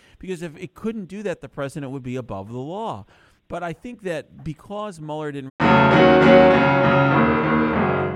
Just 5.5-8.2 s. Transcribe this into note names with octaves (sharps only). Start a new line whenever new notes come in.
E2 C#3 F#3 A3
D#2 D#3 F#3 C#4 F#4
D#2 D#3 F#3 C#4 F#4
C#2 C#3 F#3 C#4
C#2 C#3 F#3 C#4
E1 D#2 D#3
E1 D#2 D#3
G#1 F#2 C#3 G#3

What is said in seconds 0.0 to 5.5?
because if it couldn't do that, the president would be above the law. But I think that because Mueller didn't